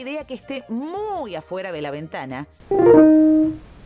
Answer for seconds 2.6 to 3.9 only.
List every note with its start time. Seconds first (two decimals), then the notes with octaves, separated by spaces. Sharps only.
2.71 G4
2.79 F4
2.86 A#4
2.94 D#4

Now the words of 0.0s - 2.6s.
idea que esté muy afuera de la ventana,